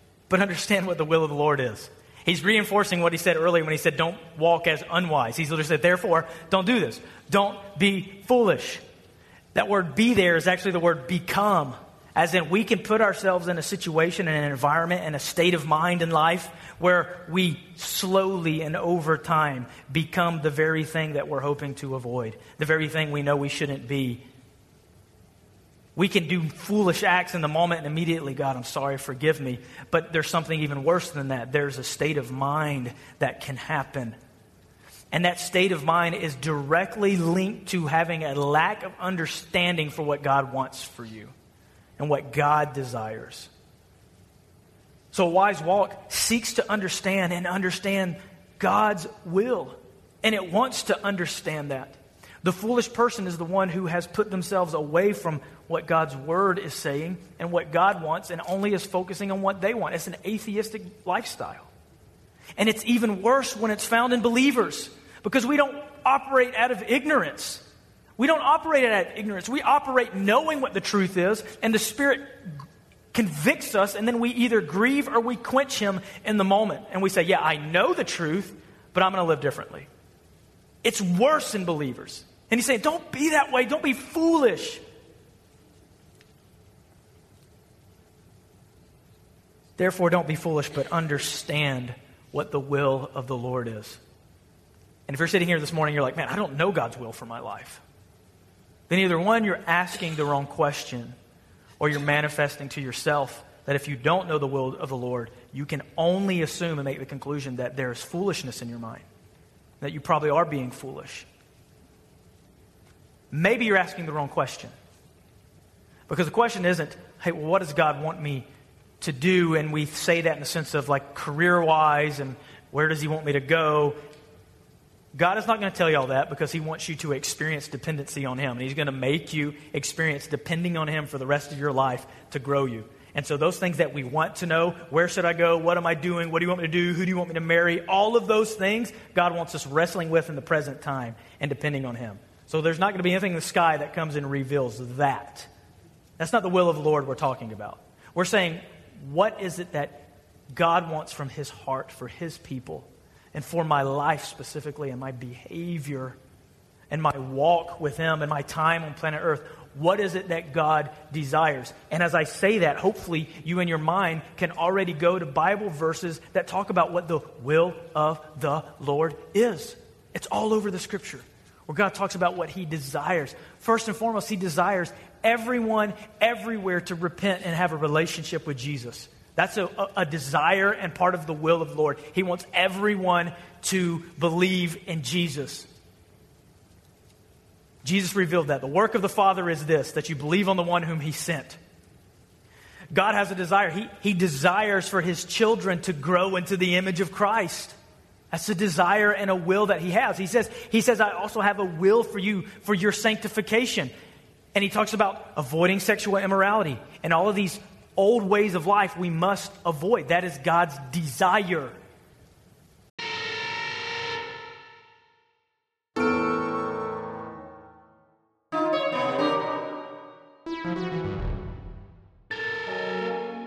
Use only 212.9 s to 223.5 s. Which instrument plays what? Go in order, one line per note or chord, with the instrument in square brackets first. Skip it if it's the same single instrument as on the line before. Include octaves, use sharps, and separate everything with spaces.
[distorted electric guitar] A4 A#4
[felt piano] E2 F6 D7 [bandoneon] A2 D#3 [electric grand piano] A4 [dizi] C#6
[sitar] D#4 F4
C#5
C3 B3
D4 G4 A#4
B2
[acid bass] E4
F3
F#4
E3
G2
D#1
[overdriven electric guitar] A4 A#4 [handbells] A6
[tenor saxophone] F#3 [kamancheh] D#5 G#5
[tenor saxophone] A#3 [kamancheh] C#4 G#5